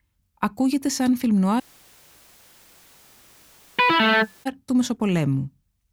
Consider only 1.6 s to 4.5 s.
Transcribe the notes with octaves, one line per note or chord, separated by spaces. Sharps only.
B4
E4
A3